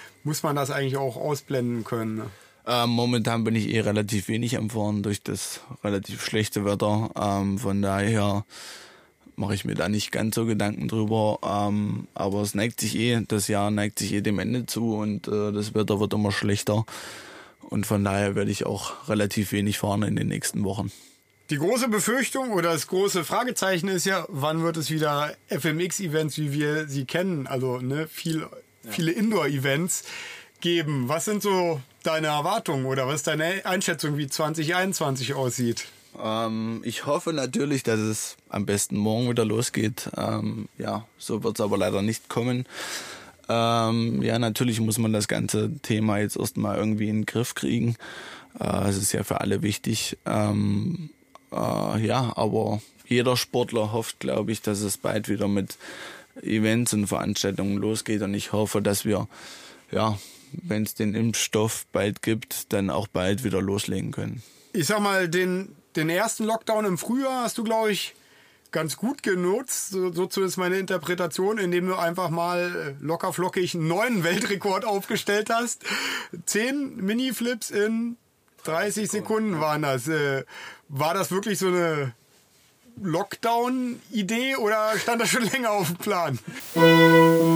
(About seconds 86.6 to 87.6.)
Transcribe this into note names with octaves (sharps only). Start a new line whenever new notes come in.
E3 B4
E3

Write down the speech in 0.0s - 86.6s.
muss man das eigentlich auch ausblenden können? Ne? Ähm, momentan bin ich eh relativ wenig am Fahren durch das relativ schlechte Wetter. Ähm, von daher mache ich mir da nicht ganz so Gedanken drüber. Ähm, aber es neigt sich eh, das Jahr neigt sich eh dem Ende zu und äh, das Wetter wird immer schlechter. Und von daher werde ich auch relativ wenig fahren in den nächsten Wochen. Die große Befürchtung oder das große Fragezeichen ist ja, wann wird es wieder FMX-Events, wie wir sie kennen? Also ne, viel, viele Indoor-Events geben. Was sind so deine Erwartungen oder was deine Einschätzung, wie 2021 aussieht? Ähm, ich hoffe natürlich, dass es am besten morgen wieder losgeht. Ähm, ja, so wird es aber leider nicht kommen. Ähm, ja, natürlich muss man das ganze Thema jetzt erstmal irgendwie in den Griff kriegen. Äh, es ist ja für alle wichtig. Ähm, äh, ja, aber jeder Sportler hofft, glaube ich, dass es bald wieder mit Events und Veranstaltungen losgeht. Und ich hoffe, dass wir ja wenn es den Impfstoff bald gibt, dann auch bald wieder loslegen können. Ich sag mal, den, den ersten Lockdown im Frühjahr hast du, glaube ich, ganz gut genutzt. So, so zumindest meine Interpretation, indem du einfach mal locker flockig einen neuen Weltrekord aufgestellt hast. Zehn Mini-Flips in 30 Sekunden waren das. Äh, war das wirklich so eine Lockdown-Idee oder stand das schon länger auf dem Plan?